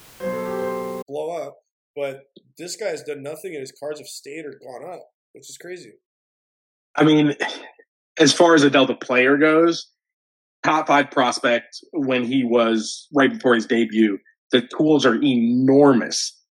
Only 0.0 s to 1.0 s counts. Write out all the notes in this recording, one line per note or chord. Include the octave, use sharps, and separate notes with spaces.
B2 F#3 C5
A4
G4
C5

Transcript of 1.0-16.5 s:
blow up. But this guy's done nothing and his cards have stayed or gone up, which is crazy. I mean, as far as a Delta player goes, top five prospect when he was right before his debut. The tools are enormous.